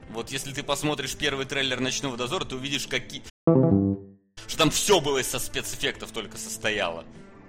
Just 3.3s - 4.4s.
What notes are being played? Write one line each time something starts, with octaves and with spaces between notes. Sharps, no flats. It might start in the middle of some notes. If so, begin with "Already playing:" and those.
E3
C3
E3
G2